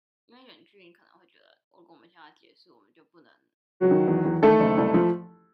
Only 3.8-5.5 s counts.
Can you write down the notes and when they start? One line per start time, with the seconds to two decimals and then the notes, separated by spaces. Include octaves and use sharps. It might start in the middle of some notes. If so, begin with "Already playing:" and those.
Already playing: C#2 F#3 F#4
3.91 D#3
4.08 E2
4.25 E2
4.42 D#3 A3 A4
4.60 F#1
4.77 C2
4.94 F3